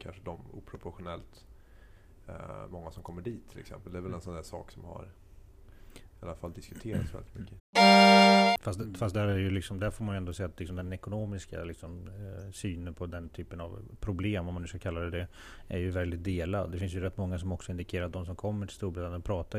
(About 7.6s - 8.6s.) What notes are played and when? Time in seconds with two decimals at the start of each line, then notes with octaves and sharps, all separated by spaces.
7.76 G3 A#4 F5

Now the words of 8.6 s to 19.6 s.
Fast, mm. fast där, är ju liksom, där får man ändå säga att liksom den ekonomiska liksom, eh, synen på den typen av problem, om man nu ska kalla det det, är ju väldigt delad. Det finns ju rätt många som också indikerar att de som kommer till Storbritannien pratar